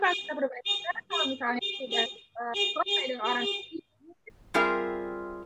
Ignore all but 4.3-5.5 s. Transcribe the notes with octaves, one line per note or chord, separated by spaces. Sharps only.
G3 C4 F4 G#4 A#4 E5